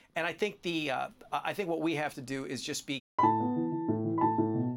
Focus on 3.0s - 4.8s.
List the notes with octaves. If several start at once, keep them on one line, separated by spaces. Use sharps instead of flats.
B5
A2 A5
B3
E3
E3
A2
E3
B5
A2 A5
A2
B2